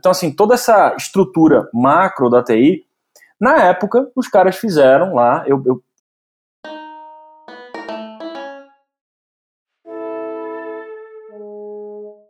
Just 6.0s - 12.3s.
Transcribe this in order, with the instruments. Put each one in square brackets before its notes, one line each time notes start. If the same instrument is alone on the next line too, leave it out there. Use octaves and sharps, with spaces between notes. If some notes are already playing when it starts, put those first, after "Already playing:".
[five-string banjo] D#4
B3
A#4
A3
E4
C#4
[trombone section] C3 E4 [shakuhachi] A4
[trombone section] G#3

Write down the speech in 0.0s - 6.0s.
Então, assim, toda essa estrutura macro da TI, na época, os caras fizeram lá, eu, eu